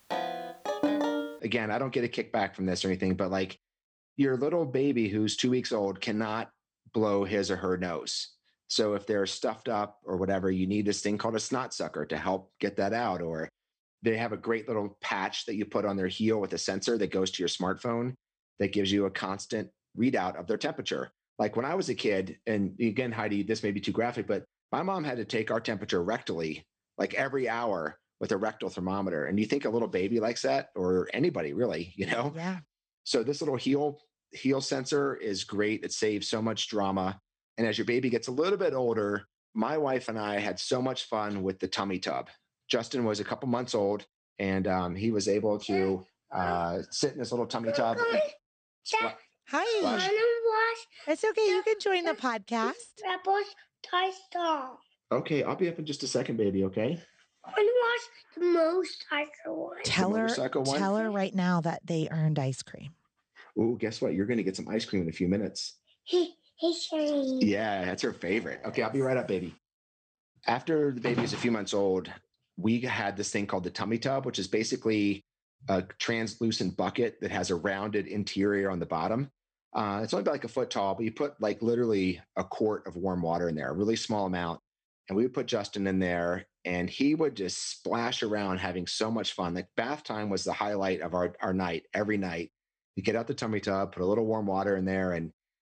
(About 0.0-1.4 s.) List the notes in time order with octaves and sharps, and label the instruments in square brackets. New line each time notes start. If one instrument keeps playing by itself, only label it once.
[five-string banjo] F3 B3 E4
G#4 D5
[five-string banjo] G#3 C4 B4 [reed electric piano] D4
[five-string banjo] A#4 D5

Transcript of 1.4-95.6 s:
Again, I don't get a kickback from this or anything, but like your little baby who's two weeks old cannot blow his or her nose. So if they're stuffed up or whatever, you need this thing called a snot sucker to help get that out. Or they have a great little patch that you put on their heel with a sensor that goes to your smartphone that gives you a constant readout of their temperature. Like when I was a kid, and again, Heidi, this may be too graphic, but my mom had to take our temperature rectally like every hour with a rectal thermometer. And you think a little baby likes that, or anybody really, you know? Yeah. So this little heel heel sensor is great. It saves so much drama. And as your baby gets a little bit older, my wife and I had so much fun with the tummy tub. Justin was a couple months old, and um, he was able to uh, sit in this little tummy tub. Hi. It's okay. You can join the podcast. Toy Story. Okay, I'll be up in just a second, baby. Okay. I want to watch the motorcycle one. Tell her, one? tell her right now that they earned ice cream. Oh, guess what? You're going to get some ice cream in a few minutes. He, he's Yeah, that's her favorite. Okay, I'll be right up, baby. After the baby was a few months old, we had this thing called the tummy tub, which is basically a translucent bucket that has a rounded interior on the bottom. Uh, it's only about like a foot tall, but you put like literally a quart of warm water in there, a really small amount. And we would put Justin in there and he would just splash around having so much fun. Like bath time was the highlight of our, our night every night. You get out the tummy tub, put a little warm water in there, and